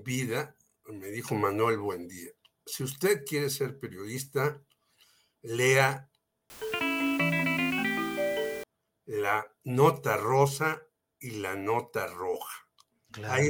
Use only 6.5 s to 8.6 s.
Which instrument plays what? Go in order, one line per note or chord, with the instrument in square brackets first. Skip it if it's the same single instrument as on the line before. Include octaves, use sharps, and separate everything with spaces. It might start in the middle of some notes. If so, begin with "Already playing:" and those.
[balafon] A4
[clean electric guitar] F4
[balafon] C#4 [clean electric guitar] E4
[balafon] C#4
[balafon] E3 [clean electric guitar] E4
[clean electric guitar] E4
[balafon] C4
[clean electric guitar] E4
[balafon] C4 [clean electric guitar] F4
[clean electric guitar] F#4
[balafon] A3
[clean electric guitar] G4
[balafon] E4
D5
A4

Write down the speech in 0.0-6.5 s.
vida, me dijo Manuel Buendía, si usted quiere ser periodista, lea